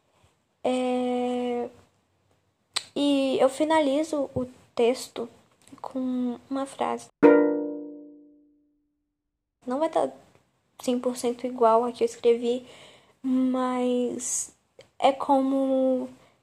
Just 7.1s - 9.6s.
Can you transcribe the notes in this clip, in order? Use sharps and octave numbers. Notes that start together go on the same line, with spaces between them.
D4 F4 A#4 B4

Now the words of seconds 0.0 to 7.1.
É e eu finalizo o texto com uma frase.